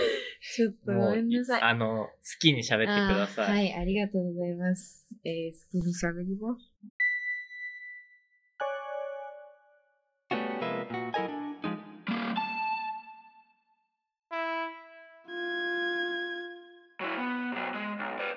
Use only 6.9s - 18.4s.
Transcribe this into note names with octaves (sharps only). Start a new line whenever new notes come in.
B6
C#5 D5 G#5 F#6
G3 A3 B3 C#4 F4 F#4
C3 F3 G#3 A#3 B4 E5
A#2 F#4
F#3 E4 A4 A#4 D#5 G#5
D4
F3 F#3 G#3 D#4
G3 A#3
A5
E4
F4 G#6
F#3 E4
B3
C3 F#3
G#3
B1
B4 D5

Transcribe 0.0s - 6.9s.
ちょっとごめんなさい。あの、好きに喋ってください。はい、ありがとうございます。えー、好きに喋ります。